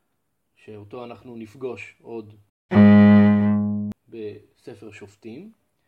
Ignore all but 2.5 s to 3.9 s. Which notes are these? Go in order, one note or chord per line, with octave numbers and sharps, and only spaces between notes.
G#2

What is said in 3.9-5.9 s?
בספר שופטים,